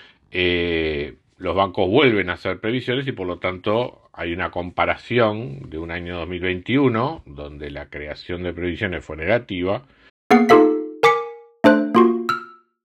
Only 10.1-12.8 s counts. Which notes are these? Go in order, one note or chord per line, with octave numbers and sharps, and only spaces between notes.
A#3 B3 G#4 F#5 C7
D#4 F4 G4 A4 F5 B6
A#4 G#5 D6 B6 C#7
A3 D4 C5 F#6
A#3 F4 F#4
E6 F6